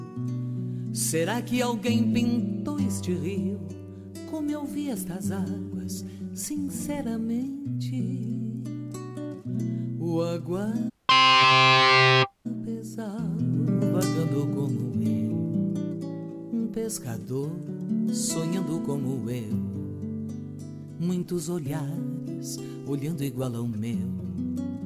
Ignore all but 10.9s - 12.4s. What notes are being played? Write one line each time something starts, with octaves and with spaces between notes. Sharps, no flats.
G4 C5